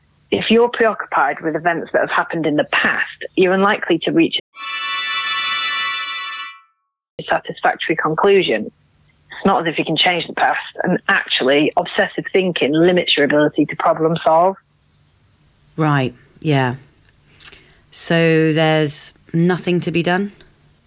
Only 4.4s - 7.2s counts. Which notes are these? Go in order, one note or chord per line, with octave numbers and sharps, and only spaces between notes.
C#6 D6 E6 F#6 A6 B6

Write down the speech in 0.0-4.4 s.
If you're preoccupied with events that have happened in the past, you're unlikely to reach